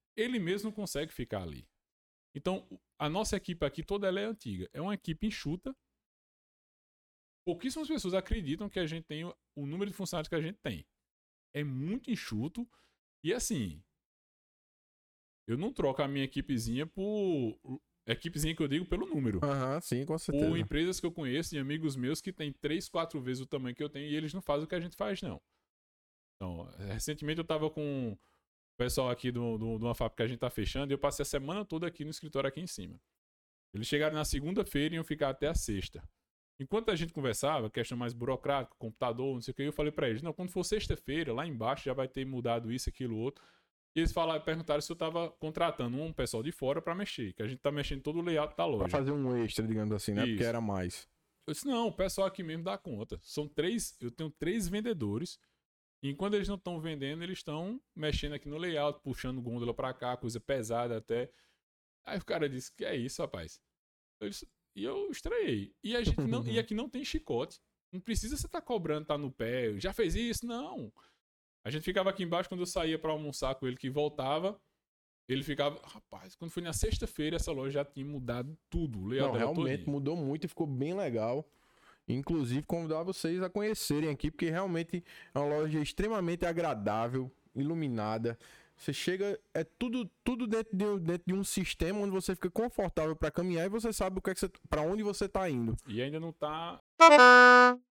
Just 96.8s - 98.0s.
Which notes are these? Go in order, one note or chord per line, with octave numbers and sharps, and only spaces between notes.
E4
D4
B3